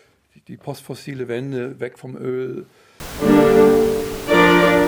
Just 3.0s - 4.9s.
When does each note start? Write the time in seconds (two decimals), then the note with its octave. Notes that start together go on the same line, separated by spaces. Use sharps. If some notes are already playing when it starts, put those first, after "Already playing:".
3.21 D3 G3 A#3 D4
4.30 F3 D4 A#4 D5